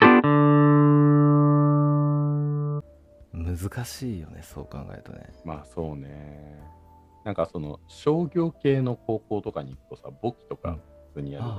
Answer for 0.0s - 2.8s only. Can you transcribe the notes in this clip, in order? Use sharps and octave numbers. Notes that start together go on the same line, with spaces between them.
B3 D4 F4 G4 A4
D3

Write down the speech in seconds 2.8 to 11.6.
難しいよねそう考えるとねまあそうね。なんかその商業系の高校とかに行くとさ、簿記とか普通にやるじゃん。